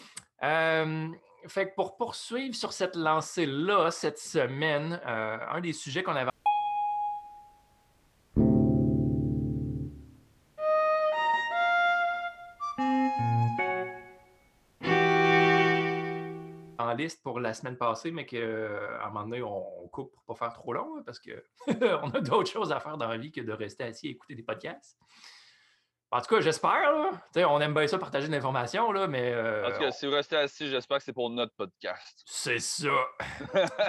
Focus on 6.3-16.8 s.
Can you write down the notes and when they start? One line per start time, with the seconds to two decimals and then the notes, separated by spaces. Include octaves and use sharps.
6.46 G#5
8.37 D2 A2 C3
10.60 D#5
11.15 A#5
11.53 F5
12.61 D6
12.78 C4 G#5
13.19 A#2
13.59 F#4 C#5 F#5
14.81 E3 F#4 G4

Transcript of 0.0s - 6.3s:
Euh, fait que pour poursuivre sur cette lancée-là, cette semaine, euh, un des sujets qu'on avait